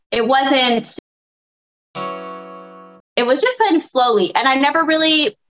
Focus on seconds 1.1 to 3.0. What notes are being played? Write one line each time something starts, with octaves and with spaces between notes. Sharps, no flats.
E3 F#3 C#4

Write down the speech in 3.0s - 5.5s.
It was just kind of slowly, and I never really